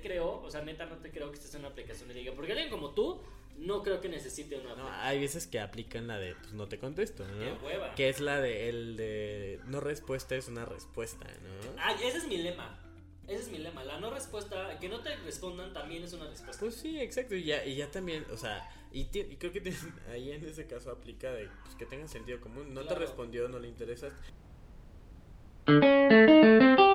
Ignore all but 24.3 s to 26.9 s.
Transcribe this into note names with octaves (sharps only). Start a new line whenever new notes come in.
D3
C#4
A3
D#4
A3
C4
G4